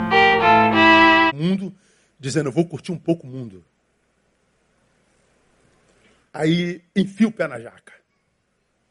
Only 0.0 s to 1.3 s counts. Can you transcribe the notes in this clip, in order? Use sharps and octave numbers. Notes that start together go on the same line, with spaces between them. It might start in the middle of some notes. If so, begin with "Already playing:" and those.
Already playing: A2 F3
G4 A#4
A2 E3 F4 A4
E4 G4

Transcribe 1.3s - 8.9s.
mundo, dizendo, eu vou curtir um pouco o mundo. Aí enfia o pé na jaca.